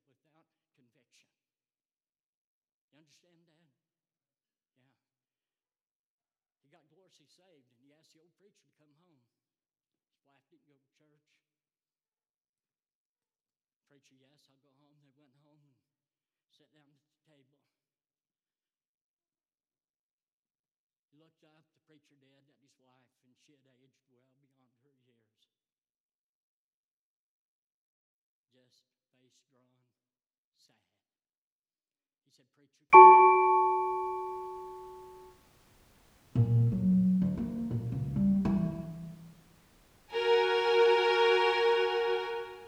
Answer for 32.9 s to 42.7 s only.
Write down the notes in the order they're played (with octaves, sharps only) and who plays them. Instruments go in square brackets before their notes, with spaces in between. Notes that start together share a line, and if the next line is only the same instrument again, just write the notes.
[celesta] F#4 A5 C#6 D7
[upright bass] A#2
F#3
D2
A#3
A#2
C#2
G3
E3
[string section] F#4 A#4 G#5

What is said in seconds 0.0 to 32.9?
without conviction. You understand that? Yeah. He got gloriously saved, and he asked the old preacher to come home His wife didn't go to church. Preacher, yes, I'll go home. They went home and sat down at the table. He looked up, the preacher did, at his wife, and she had aged well beyond her years. Just face drawn, sad. He said, Preacher,